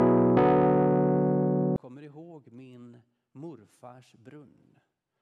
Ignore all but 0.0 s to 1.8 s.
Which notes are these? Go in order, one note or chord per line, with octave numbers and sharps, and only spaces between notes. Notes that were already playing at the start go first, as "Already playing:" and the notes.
Already playing: B2 F#3 B3 E4 G#4
D3 F#3 B3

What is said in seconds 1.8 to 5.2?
kommer ihåg min morfars brunn.